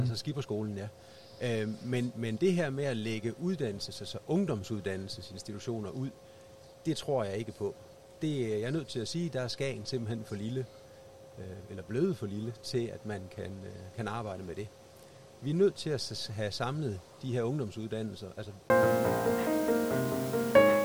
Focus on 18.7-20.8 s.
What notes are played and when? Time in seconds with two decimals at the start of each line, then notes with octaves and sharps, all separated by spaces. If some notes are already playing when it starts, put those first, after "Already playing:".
Already playing: A#2 C5
18.83 A#2
19.04 A#1
19.26 A#3
19.46 D#4
19.68 A#3
19.91 C3
20.12 C3
20.33 A#3
20.55 G#2 C#5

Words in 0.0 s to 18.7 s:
Altså skiberskolen, ja. Øh, men, men det her med at lægge uddannelses, altså ungdomsuddannelsesinstitutioner ud, det tror jeg ikke på. Det er jeg er nødt til at sige, der er Skagen simpelthen for lille, øh, eller blevet for lille, til at man kan, øh, kan arbejde med det. Vi er nødt til at have samlet de her ungdomsuddannelser, altså